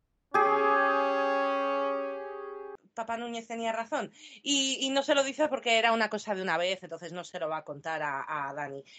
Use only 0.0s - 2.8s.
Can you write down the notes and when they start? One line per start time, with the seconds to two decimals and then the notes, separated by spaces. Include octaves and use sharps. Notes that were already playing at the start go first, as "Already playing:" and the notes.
0.34 C#4 G4 G#4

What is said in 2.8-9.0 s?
Papá Núñez tenía razón. Y, no se lo dice porque era una cosa de una vez, entonces no se lo va a contar a, Dani.